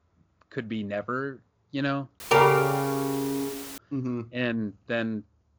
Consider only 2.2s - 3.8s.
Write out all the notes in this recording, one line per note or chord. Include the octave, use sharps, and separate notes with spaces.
C#3 G4 A#4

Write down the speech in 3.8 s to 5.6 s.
hmm And then